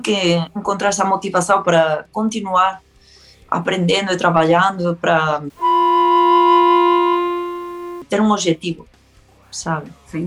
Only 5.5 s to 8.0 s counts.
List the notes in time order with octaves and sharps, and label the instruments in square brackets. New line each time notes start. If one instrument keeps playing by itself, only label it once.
[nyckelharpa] F4 [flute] B5